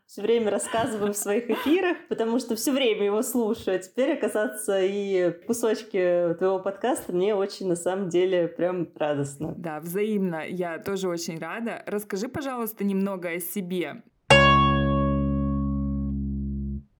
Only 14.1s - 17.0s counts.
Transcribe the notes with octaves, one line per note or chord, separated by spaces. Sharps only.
C#2 C#5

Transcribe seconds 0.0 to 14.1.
Все время рассказываю в своих эфирах, потому что все время его слушаю. А теперь оказаться и кусочки твоего подкаста мне очень, на самом деле, прям радостно. Да, взаимно. Я тоже очень рада. Расскажи, пожалуйста, немного о себе.